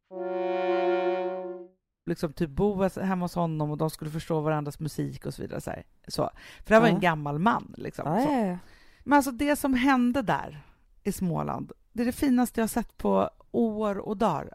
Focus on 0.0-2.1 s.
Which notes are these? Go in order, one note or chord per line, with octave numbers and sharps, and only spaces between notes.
F#3 F4